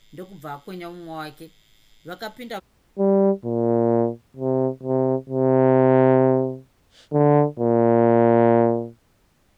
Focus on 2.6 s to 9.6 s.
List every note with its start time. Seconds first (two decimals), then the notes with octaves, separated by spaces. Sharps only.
2.99 G3
3.45 A#2
4.37 C3
4.83 C3
5.29 C3
7.13 D3
7.59 A#2